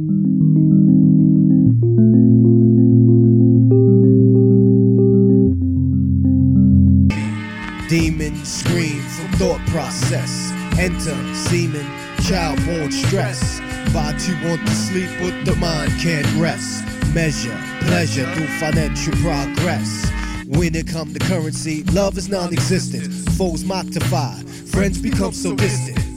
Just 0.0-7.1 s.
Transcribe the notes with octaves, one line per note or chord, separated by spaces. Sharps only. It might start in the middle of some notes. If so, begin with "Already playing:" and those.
Already playing: D#3 D#4
G3
C4
D#3
D#4
G3
C4
D#3
D#4
G3
C4
A#2
F4
A3
C4
A#2
F4
A3
C4
A#2
F4
A3
C4
A#2
G4
G3
C4
A#2
G4
G3
C4
A#2
G4
G3
C4
F2
C4
C3
G3
F2
C4
C3
G3
F2
C4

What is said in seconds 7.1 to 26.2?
Demons scream from thought process. Enter semen, child born stress. Body want to sleep, but the mind can't rest. measure pleasure through financial progress. When it come to currency, love is non-existent. Foes mock to friends become so distant.